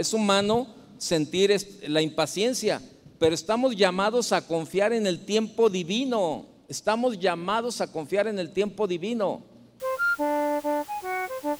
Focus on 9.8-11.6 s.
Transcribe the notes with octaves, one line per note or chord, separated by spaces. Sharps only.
C5
F6
D4
D4
G#5
F#4
C5
D4